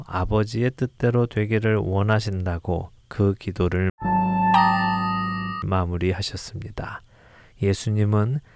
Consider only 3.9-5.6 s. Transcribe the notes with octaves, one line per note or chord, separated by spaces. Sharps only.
G#1 F#3 A5
G5 A#5 D6 D#6 A#6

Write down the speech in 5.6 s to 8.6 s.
마무리하셨습니다. 예수님은